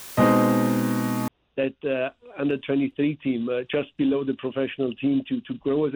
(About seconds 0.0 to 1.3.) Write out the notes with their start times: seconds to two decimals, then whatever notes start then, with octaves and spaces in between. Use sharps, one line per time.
0.17 B2 G#3 C4 D#4 D#5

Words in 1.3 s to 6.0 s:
that uh, under 23 team uh, just below the professional team to, to grow as